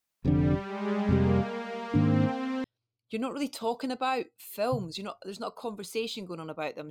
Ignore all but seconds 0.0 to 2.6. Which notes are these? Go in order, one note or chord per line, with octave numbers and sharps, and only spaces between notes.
F1 F2 D3 G3
G#3
F2 C3 G3 A#3
G#2 D#3 A#3 C4 D4